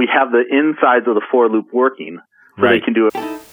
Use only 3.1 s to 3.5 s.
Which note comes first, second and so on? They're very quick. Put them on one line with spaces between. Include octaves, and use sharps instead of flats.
G4 A4 E4 D#4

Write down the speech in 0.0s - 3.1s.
we have the insides of the for loop working so Right. they can do